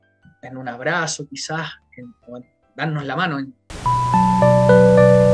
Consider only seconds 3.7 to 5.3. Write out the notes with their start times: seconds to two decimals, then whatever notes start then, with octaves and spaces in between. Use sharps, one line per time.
3.85 B2 B5
4.14 F#3 A5
4.42 B2 D5
4.69 F#3 B4
4.97 B2 D5